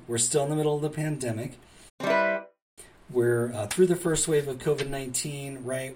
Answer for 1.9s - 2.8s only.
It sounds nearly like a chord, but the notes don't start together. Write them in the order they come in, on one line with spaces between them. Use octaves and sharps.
C4 G3 E4 B4